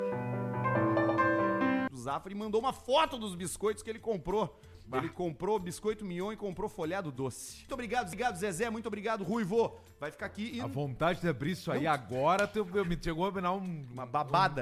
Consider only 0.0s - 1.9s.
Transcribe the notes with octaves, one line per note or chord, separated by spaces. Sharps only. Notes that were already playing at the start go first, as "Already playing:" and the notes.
Already playing: G3 B4
B2
G3
B2
C5
A2 D5
A2 D5
D5
A2 C5
G3
C4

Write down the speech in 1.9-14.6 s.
do Zafari e mandou uma foto dos biscoitos que ele comprou. Ele comprou biscoito mignon e comprou folhado doce. Muito obrigado, obrigado, Zezé. Muito obrigado, Ruivo. Vai ficar aqui e A vontade de abrir isso aí agora tu- eu- me chegou a me dar um, Uma babada.